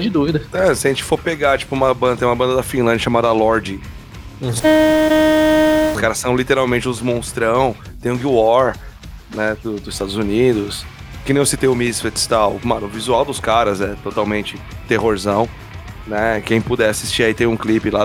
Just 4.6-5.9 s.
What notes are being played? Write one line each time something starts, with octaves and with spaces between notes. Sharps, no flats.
D#4
D#4